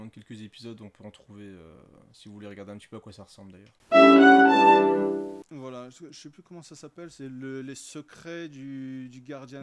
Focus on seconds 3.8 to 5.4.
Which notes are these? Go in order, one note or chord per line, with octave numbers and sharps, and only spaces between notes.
D3 G3 C#4 E4 E5
F#5
E3 G3 D4 A5